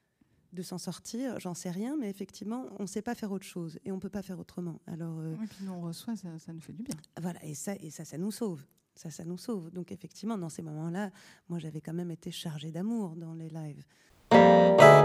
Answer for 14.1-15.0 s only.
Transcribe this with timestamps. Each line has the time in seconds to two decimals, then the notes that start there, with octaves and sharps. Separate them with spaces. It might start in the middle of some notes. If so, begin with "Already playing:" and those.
14.32 F2 G3 A#3
14.79 D2 D#4 G#4 B4 E5